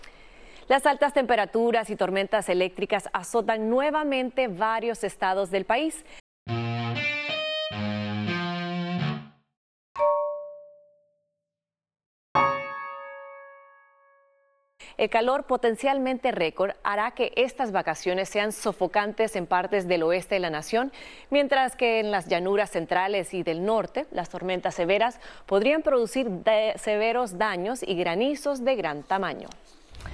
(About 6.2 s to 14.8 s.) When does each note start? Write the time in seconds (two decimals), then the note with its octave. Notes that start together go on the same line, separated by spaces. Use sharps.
6.48 A#2
6.95 D4
7.29 D#5
7.72 G#2
8.27 F3
8.98 D2
9.96 D5 A#5 C#6
12.35 C#5 A5 A#5 C#6 D#6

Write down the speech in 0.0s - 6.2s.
Las altas temperaturas y tormentas eléctricas azotan nuevamente varios estados del país.